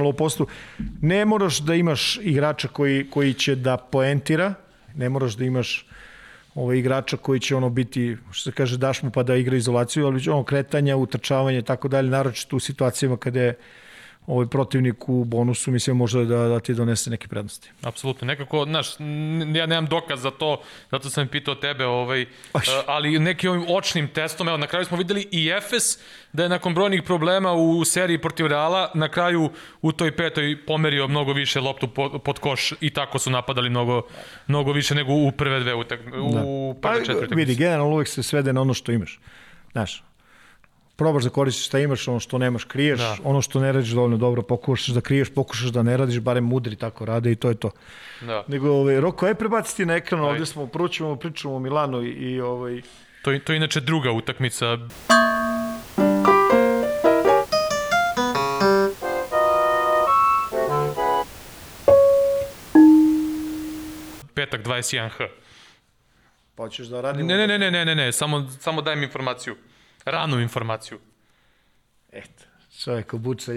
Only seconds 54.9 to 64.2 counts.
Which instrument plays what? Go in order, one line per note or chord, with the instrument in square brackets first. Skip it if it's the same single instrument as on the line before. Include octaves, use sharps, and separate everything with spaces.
[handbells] A#3 E5 C#6 D#6 G6 G#6
[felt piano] G3 D4
G4 B5 D6
A#3 C5
D5
E4 A#4 D#5
G4 A#4 C#5 G#5
[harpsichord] D#5
D5
F5
B3
C#3
G3
[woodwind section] B3 D4 F4 G4 C5
F4 F#4 A#4 B4 D#5
C#6 E6
C3 A3 F#4
D2 D3
C#2 G#4 B4 E5 F#5 B5
[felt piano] C#5
[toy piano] D#4